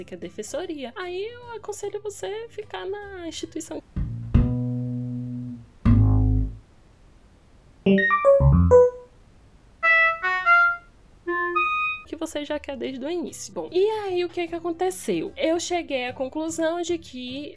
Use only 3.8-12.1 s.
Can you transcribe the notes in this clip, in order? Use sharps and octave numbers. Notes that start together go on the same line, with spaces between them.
A#1
B2
G#1
G3
A#6
D6
C#5
C#2
F2
B4
E5
F#4
F5
F4
D#6